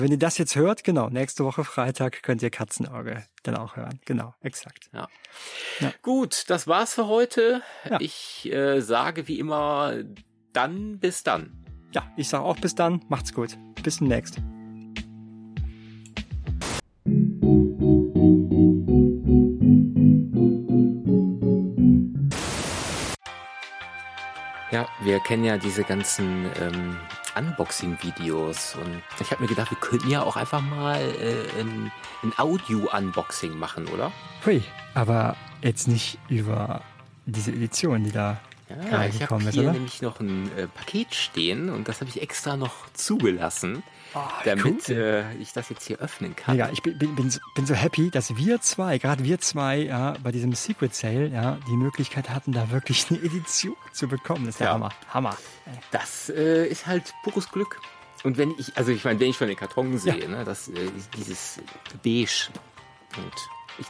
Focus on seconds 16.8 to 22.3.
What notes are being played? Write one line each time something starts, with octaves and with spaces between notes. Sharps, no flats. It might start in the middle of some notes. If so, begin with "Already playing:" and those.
C#3 F3 G#3
D#2 C#3 G#3 D#4 F#4
D#2 C#3 G#3 D#4 F#4
F#2 F3 A#3 D#4 F#4
F#2 F3 A#3 D#4 F#4
C#2 C#3 G#3 B3 F#4
C#2 C#3 G#3 B3 F#4
G#2 D#3 G#3 B3
G#2 D#3 G#3 B3
B2 G#3 B3 F4
B2 G#3 B3 F4
A#2 F#3 C#4 G#4
A#2 F#3 C#4 G#4
D#2 C#3 F#3 B3
C#3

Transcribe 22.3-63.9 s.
Ja, wir kennen ja diese ganzen ähm, Unboxing-Videos und ich habe mir gedacht, wir könnten ja auch einfach mal äh, ein, ein Audio-Unboxing machen, oder? Hui, aber jetzt nicht über diese Edition, die da Ja, ich habe hier oder? nämlich noch ein äh, Paket stehen und das habe ich extra noch zugelassen, Oh, damit cool. äh, ich das jetzt hier öffnen kann. Mega, ich bin, bin, bin, so- bin so happy, dass wir zwei, gerade wir zwei, ja, bei diesem Secret Sale, ja, die Möglichkeit hatten, da wirklich eine Edition zu bekommen. Das ist der Ja. Hammer. Hammer. Das äh, ist halt pures Glück. Und wenn ich, also ich meine, wenn ich von den Karton sehe, Ja. ne, das äh, dieses Beige und ich